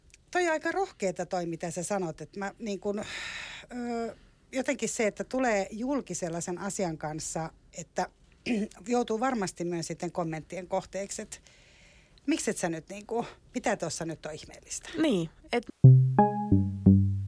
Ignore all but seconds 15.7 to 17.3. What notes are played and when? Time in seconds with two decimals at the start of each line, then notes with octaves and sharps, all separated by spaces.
15.84 C3
16.19 G#3 G#5
16.52 G2
16.86 G2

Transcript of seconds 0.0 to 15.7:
toi aika rohkeeta toi, mitä sä sanot. Että mä niin kun, ö, jotenkin se, että tulee julki sellaisen asian kanssa, että joutuu varmasti myös sitten kommenttien kohteeksi, että miksi et sä nyt niin kuin, mitä tuossa nyt on ihmeellistä? Niin, että